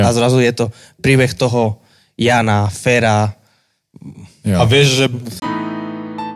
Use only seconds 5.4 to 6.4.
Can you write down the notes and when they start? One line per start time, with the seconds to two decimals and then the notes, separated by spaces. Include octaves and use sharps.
5.42 A2 E3 B3 D#4 B5
6.18 A5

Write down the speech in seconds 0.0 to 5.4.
a zrazu je to príbeh toho Jana, Fera, Jo. A vieš, že